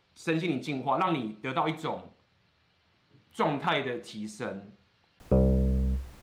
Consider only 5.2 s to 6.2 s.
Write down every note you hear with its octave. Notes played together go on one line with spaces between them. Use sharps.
C2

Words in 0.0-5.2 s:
身心灵净化，让你得到一种状态的提升。